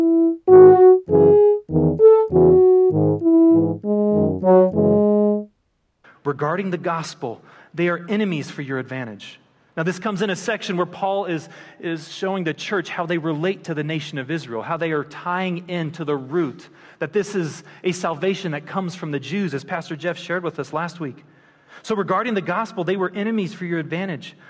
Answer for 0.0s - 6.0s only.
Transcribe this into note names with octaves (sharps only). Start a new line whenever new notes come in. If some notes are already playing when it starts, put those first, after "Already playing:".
Already playing: E4
G#2 D#3 F#4
F#2 C#3 E3 G#4
E2 D#3
A4
E2 C#3 E3 F#4
G#2 D#3
E4
G#2 E3
G#3
F#2 D#3
F#3
F#2 C#3 E3 G#3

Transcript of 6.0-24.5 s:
Regarding the gospel, they are enemies for your advantage. Now, this comes in a section where Paul is, is showing the church how they relate to the nation of Israel, how they are tying into the root, that this is a salvation that comes from the Jews, as Pastor Jeff shared with us last week. So, regarding the gospel, they were enemies for your advantage.